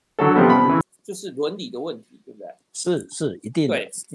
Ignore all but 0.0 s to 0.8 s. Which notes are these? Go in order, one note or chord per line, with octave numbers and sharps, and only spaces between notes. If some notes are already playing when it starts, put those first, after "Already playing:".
D3 F#3 A4
C3 F3 G3 B3
B5
C#3 E3